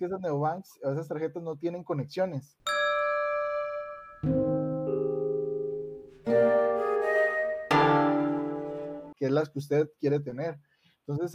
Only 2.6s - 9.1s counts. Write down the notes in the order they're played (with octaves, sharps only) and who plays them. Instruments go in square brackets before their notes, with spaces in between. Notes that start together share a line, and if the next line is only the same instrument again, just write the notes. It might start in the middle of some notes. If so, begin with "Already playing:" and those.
[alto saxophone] D5 [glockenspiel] E6 G#6
[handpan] D#3 C4
[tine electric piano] G4 G#4
[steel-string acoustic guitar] A#3 G4 [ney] D5
[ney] G#4
D#5
[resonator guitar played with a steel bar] D3 E3 [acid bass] D4 [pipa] G4 A4 F5